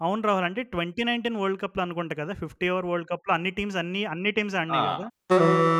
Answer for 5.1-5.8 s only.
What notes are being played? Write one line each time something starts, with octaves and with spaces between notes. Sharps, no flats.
F#3
E3